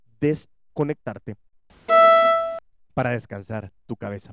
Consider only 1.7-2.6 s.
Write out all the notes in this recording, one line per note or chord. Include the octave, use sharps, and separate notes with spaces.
E5